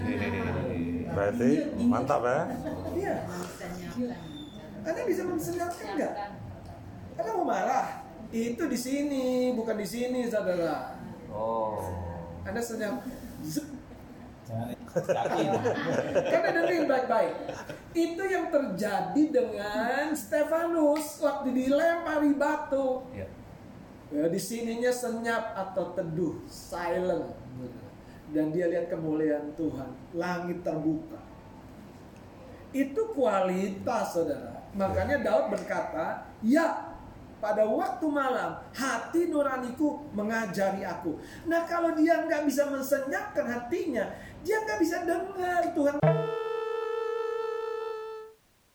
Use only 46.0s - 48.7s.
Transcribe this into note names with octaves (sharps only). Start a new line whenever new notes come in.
D#3 E4 A4 A#4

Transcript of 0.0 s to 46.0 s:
Berarti mantap ya. Iya. Anda bisa mensenyapkan nggak? Anda mau marah? Itu di sini, bukan di sini, saudara. Oh. Anda senyap. Karena dengerin baik-baik. Itu yang terjadi dengan Stefanus waktu dilempari batu. Ya. Ya, di sininya senyap atau teduh, silent. Dan dia lihat kemuliaan Tuhan, langit terbuka. Itu kualitas, saudara. Makanya Daud berkata, ya pada waktu malam hati nuraniku mengajari aku. Nah kalau dia nggak bisa mensenyapkan hatinya, dia nggak bisa dengar Tuhan